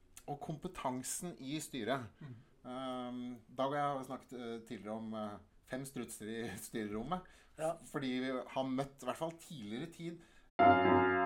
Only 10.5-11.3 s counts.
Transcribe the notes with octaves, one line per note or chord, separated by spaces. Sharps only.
F#2 F5
F#2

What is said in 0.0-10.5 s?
Og kompetansen i styret. Mm. Um, Dag og jeg har snakket uh, tidligere om eh, fem strutser i styrerommet. Ja. Fordi vi har møtt, i hvert fall tidligere tid,